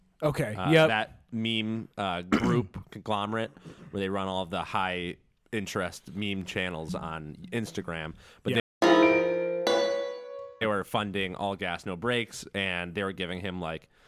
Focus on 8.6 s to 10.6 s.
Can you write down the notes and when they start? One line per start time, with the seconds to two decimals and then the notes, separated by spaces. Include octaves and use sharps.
8.82 F3 D#4 E4 G#4 A#4
9.03 D7
9.67 B4 C#5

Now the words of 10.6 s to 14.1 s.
they were funding all gas no brakes, and they were giving him like